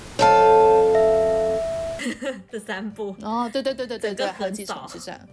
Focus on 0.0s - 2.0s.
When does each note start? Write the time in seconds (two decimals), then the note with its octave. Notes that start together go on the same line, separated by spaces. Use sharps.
0.19 F2 A4 C#5 F5 A5
0.95 E5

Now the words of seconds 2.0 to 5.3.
这三部。哦，对对对对对对，还有《继承之战》。